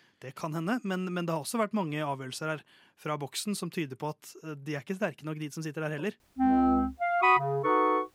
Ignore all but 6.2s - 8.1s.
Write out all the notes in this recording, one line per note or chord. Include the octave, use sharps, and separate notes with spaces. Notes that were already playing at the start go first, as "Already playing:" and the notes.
C#2 C4
F5
F#4 B5 C#6 D#6
C#3
D#4 F#4 A4 B4 C#6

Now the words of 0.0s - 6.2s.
Det kan hende, men, men det har også vært mange avgjørelser her fra boksen som tyder på at eh, de er ikke sterke nok, de som sitter der heller.